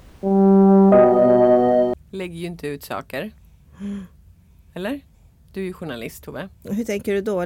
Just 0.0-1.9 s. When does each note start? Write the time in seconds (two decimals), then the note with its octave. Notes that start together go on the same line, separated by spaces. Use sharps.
0.24 G3
0.92 B2 D#5
1.23 B2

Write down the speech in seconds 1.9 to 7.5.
lägger ju inte ut saker. Eller? Du är ju journalist Tove. Hur tänker du då?